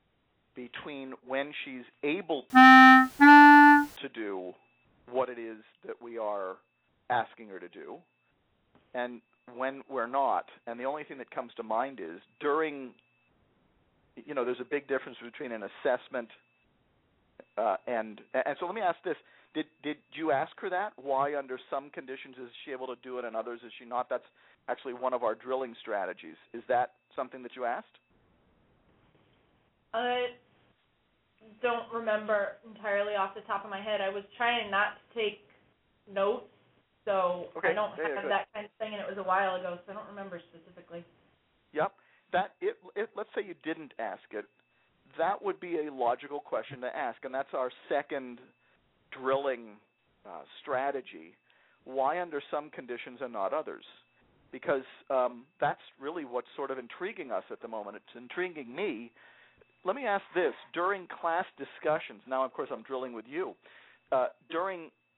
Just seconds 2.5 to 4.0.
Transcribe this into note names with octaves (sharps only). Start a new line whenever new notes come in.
C4
D4